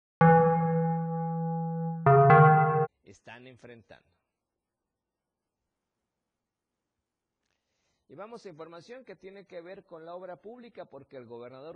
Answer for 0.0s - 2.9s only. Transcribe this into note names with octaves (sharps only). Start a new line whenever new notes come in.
E3
C#3
D#3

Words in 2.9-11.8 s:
están enfrentando. Y vamos a información que tiene que ver con la obra pública porque el gobernador